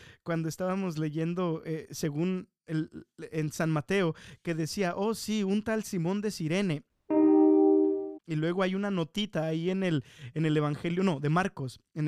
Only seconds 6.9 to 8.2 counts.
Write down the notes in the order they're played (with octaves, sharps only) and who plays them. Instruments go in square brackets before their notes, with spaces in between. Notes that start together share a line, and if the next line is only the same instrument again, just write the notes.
[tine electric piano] D#4 [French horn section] G4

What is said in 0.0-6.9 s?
cuando estábamos leyendo, eh, según en San Mateo, que decía, oh sí, un tal Simón de Sirene.